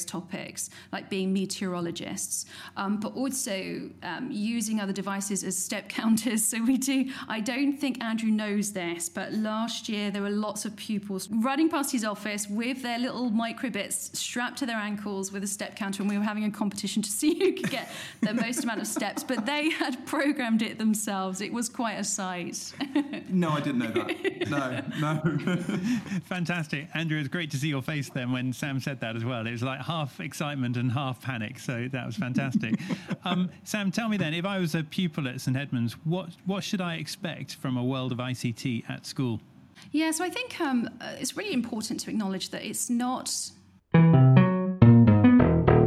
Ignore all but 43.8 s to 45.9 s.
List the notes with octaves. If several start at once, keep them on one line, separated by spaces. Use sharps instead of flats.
E3
C3
F#3
A#2
G#2
B3
E1
D#1